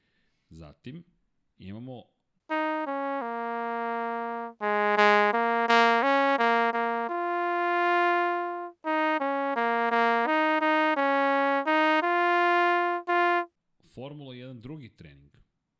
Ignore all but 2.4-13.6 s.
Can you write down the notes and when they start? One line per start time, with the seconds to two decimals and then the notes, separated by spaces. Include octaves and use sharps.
2.51 D#4
2.86 C#4
3.22 A#3
4.62 G#3
4.97 G#3
5.33 A#3
5.68 A#3
6.03 C#4
6.39 A#3
6.73 A#3
7.09 F4
8.85 D#4
9.20 C#4
9.56 A#3
9.91 A#3
10.27 D#4
10.61 D#4
10.97 C#4
11.67 D#4
12.02 F4
13.08 F4